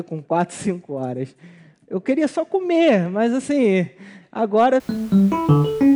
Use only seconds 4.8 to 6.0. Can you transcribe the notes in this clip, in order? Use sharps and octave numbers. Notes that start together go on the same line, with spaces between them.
A3
G3
E4
D3
A4
C#4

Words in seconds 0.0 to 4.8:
com quatro, cinco horas? Eu queria só comer, mas assim, agora